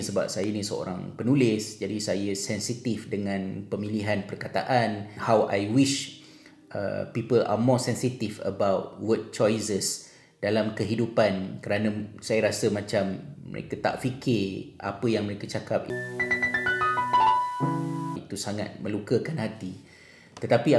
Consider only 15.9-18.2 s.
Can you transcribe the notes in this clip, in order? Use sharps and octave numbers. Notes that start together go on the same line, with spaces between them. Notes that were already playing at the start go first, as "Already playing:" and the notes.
Already playing: B2 F#3 A6
B6
B6
B6
A6
F#6
D#6
B5
B5
A5
B5
C#3 E3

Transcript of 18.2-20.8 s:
itu sangat melukakan hati. Tetapi